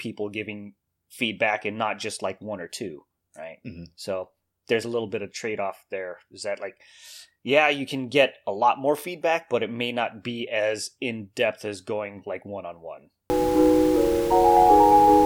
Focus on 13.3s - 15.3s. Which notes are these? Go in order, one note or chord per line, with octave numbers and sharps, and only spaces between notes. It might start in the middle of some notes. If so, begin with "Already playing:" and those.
Already playing: D#4 F#4 B4 G#5
D#4 F#4 B4
F4 A#4 C#5
F4 A#4 C#5 F#5 A#5
G#5
F#5
D#4 G#4 B4 G#5
A#5
G#5
D#4 G#4 B4